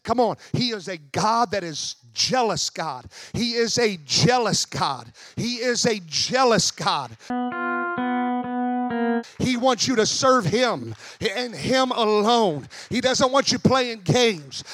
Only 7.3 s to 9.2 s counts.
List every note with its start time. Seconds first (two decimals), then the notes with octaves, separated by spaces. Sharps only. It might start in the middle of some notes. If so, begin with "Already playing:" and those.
Already playing: B3
7.52 F4
7.98 B3
8.44 B3
8.90 A#3